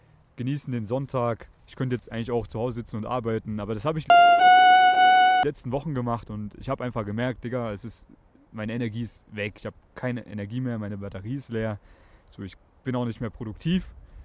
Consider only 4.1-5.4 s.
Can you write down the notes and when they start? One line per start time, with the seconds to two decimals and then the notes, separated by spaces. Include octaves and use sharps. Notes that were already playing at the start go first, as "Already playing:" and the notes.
Already playing: F5
4.41 F#5
4.97 F#5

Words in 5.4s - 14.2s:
letzten Wochen gemacht und ich habe einfach gemerkt, Digga, es ist, meine Energie ist weg. Ich habe keine Energie mehr, meine Batterie ist leer. So, ich bin auch nicht mehr produktiv.